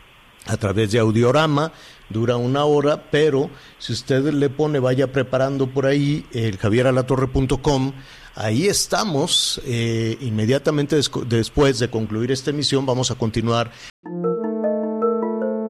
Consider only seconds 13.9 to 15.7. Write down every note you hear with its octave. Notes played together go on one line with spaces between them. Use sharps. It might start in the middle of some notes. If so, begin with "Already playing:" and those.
F3 D#4
A#4
A3
D#4
D#5
D#4
A#4
F4
C5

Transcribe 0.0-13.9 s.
a través de audiorama, dura una hora, pero si usted le pone, vaya preparando por ahí el javieralatorre.com, ahí estamos. Eh, inmediatamente después de concluir esta emisión, vamos a continuar